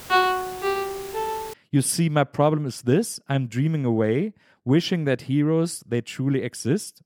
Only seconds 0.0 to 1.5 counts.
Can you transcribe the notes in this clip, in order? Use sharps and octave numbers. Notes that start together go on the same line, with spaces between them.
F#4
G4
A4